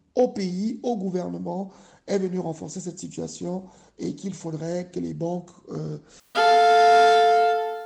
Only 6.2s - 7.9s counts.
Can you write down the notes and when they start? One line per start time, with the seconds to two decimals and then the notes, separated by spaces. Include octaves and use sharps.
6.35 A4 F5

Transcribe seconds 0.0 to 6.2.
au pays, au gouvernement, est venu renforcer cette situation et qu'il faudrait que les banques euh,